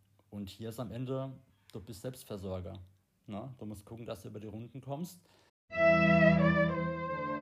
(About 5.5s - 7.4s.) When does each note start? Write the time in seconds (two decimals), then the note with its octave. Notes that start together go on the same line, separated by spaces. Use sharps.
5.71 E2 E3 G3 E4 E5
6.39 D5
6.73 C5
7.07 D3 A3 D4